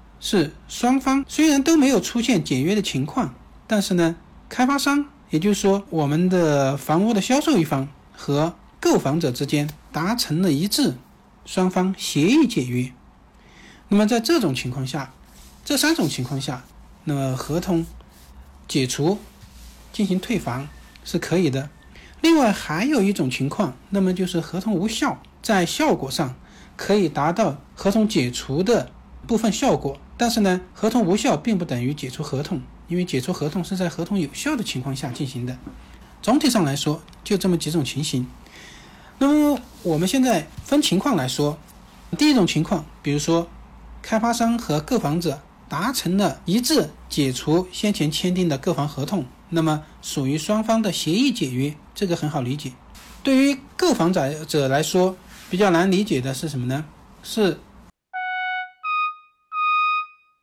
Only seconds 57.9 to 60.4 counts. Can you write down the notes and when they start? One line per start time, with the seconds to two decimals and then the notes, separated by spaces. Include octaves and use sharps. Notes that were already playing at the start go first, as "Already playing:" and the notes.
58.15 F#5
58.84 D#6
59.54 D#6